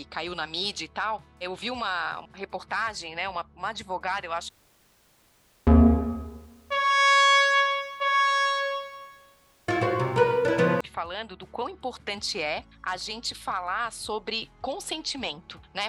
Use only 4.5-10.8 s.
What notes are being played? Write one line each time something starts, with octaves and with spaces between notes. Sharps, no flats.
D#2 A#3 C4 G#4
C#5
C#5
E4 F4
F#4 C5
C3
A#4 B4
D4 E4
C#3 F3 B3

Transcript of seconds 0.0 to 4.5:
caiu na mídia e tal, eu vi uma, reportagem, né, uma, uma advogada, eu acho